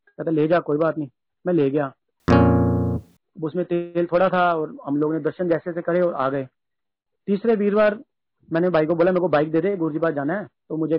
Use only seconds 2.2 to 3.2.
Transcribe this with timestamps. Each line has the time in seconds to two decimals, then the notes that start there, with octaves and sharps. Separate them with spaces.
2.28 F2 A#2 C#4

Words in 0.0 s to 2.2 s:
कहता, ले जा, कोई बात नहीं। मैं ले गया।